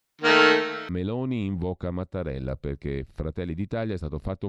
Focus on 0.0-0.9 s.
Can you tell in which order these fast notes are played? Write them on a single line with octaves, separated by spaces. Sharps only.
D#3 A#3 A3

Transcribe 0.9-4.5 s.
Meloni invoca Mattarella perché Fratelli d'Italia è stato fatto